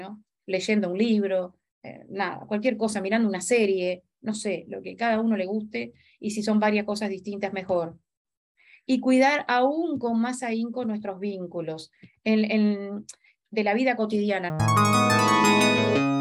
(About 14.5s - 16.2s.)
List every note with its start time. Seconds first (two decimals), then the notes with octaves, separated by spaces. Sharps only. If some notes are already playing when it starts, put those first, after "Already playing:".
Already playing: D#3
14.59 A2 G#5
14.68 C#6
14.76 G#3 D#6
14.85 C#6
14.93 B3 D#6
15.10 A2 A5
15.19 B5
15.27 A2 C#6
15.44 G#3 D#6
15.60 B3 D#6
15.77 A2
15.95 C#3